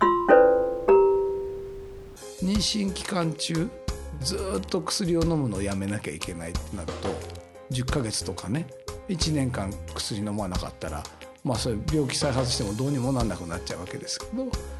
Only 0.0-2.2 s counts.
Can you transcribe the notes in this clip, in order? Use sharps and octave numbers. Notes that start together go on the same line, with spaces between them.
F4 B5 C6 E6
C#4 E4 A4 B4 C5 D5
G4 A#4 A#5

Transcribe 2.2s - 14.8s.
妊娠期間中ずっと薬を飲むのをやめなきゃいけないってなると 10ヶ月とかね 1年間薬飲まなかったら、まあ、それ病気再発してもどうにもなんなくなっちゃうわけですけど、ま